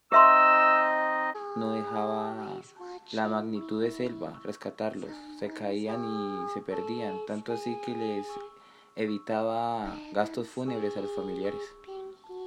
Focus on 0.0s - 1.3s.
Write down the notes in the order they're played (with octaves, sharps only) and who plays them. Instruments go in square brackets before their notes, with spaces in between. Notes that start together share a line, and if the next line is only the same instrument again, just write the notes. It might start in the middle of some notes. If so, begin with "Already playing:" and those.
[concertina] C4 D#4 D#5 [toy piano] G4 E5 C6 [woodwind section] E6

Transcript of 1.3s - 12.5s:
no dejaba la magnitud de selva rescatarlos, se caían y se perdían, tanto así que les evitaba gastos fúnebres a los familiares.